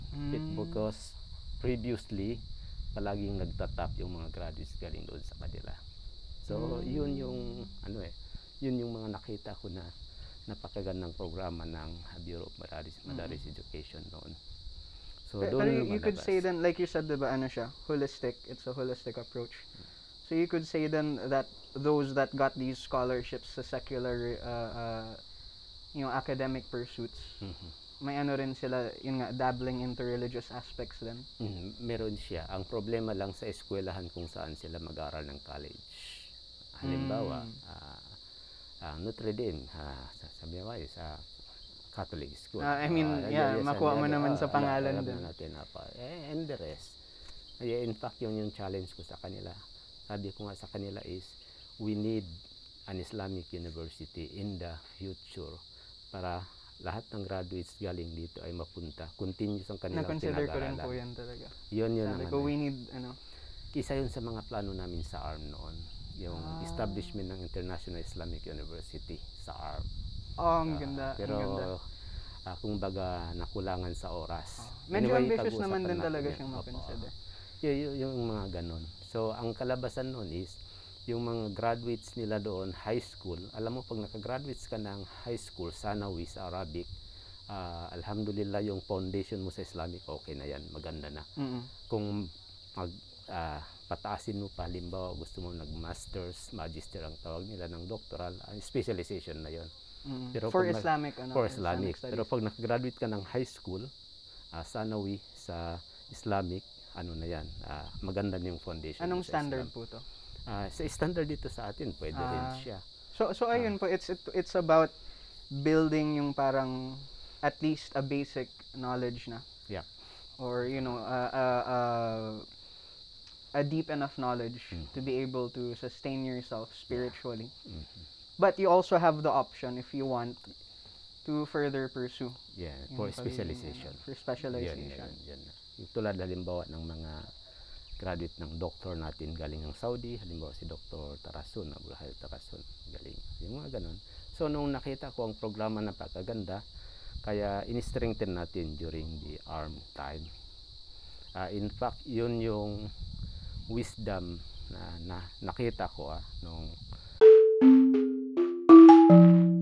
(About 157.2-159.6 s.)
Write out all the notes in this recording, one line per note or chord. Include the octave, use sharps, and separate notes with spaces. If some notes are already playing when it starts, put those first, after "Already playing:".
A4
C4
G#4
F4
E4
G#5
F3